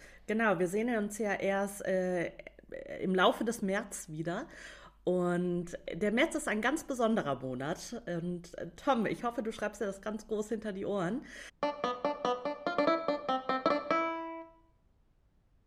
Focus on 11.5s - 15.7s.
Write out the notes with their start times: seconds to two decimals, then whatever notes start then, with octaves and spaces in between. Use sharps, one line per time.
11.63 D4
11.84 B3
12.05 D4
12.25 B3
12.45 D4
12.67 F4
12.78 D4
12.87 E4
13.08 D4
13.29 C4
13.49 C4
13.66 E4
13.70 D4
13.91 E4